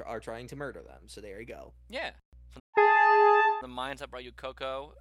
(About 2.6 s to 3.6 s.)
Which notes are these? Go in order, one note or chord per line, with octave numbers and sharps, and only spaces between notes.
G#4 A5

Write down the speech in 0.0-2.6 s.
are trying to murder them. So there you go. Yeah. From